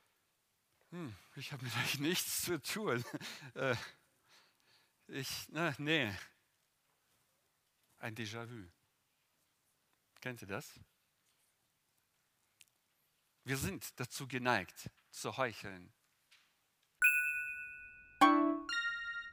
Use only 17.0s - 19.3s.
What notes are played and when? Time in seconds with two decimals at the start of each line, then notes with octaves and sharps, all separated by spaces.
17.02 F#6 D#7 E7
18.21 D4 E4 G5 C#6
18.69 F6 A#6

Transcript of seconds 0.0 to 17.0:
hm, ich habe mit euch nichts zu tun. Äh, ich, na, nee, ein Déjà-vu. Kennt ihr das? Wir sind dazu geneigt, zu heucheln,